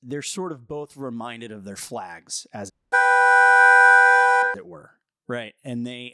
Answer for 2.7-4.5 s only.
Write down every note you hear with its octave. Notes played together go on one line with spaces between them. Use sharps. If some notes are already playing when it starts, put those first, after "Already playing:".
B4 G5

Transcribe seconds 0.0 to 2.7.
they're sort of both reminded of their flags as